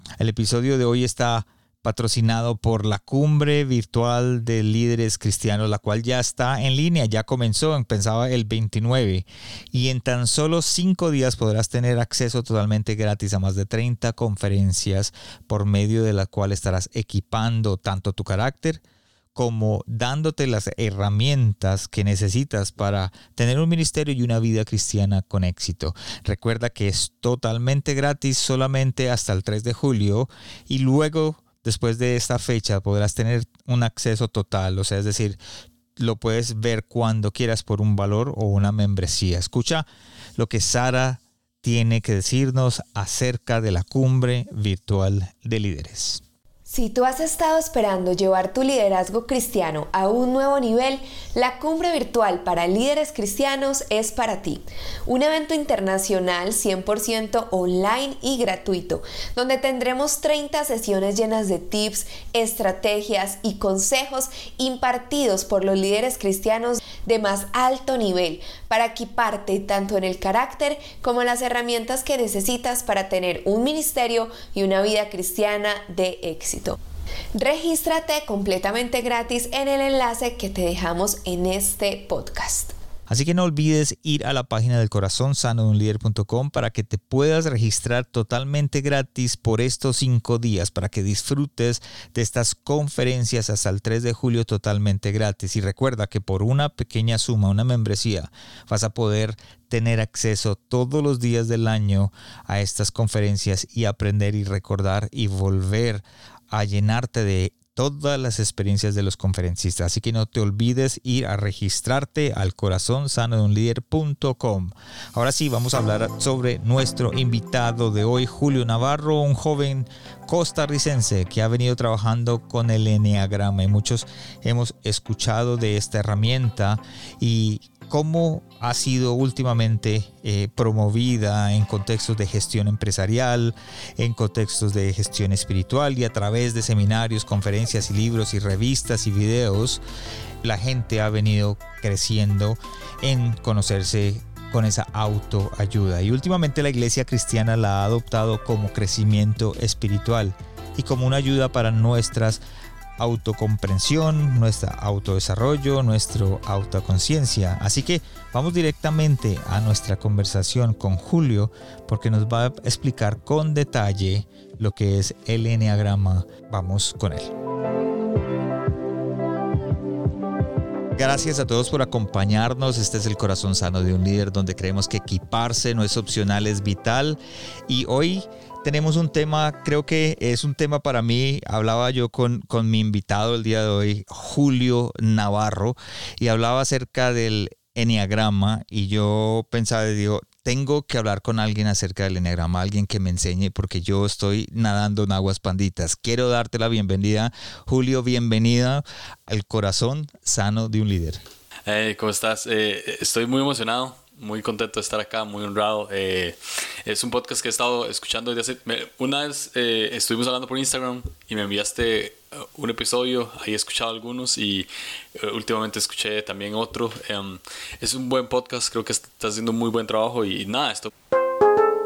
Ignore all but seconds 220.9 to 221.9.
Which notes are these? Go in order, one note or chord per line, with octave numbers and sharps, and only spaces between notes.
C5
G#4
A4